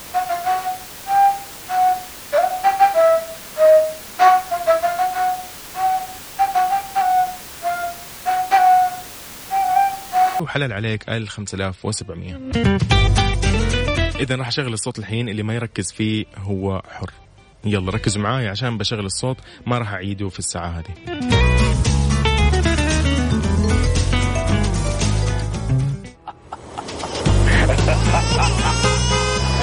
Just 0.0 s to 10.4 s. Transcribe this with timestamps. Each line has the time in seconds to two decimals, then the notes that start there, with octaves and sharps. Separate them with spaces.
0.14 F#5
0.29 F5
0.45 F#5
1.07 G5
1.70 F#5
2.32 D5
2.38 F5
2.43 F#5
2.63 G5
2.79 G5
2.95 E5
3.57 D#5
4.19 F#5
4.51 F5
4.66 E5
4.82 F5
4.98 F#5
5.14 F#5
5.76 F#5
6.38 G5
6.54 F#5
6.70 G5
6.95 G5
7.01 F#5
7.63 F5
8.26 F#5
8.51 G5
8.57 F#5
9.51 G5
9.63 F#5
9.75 G5
10.13 F#5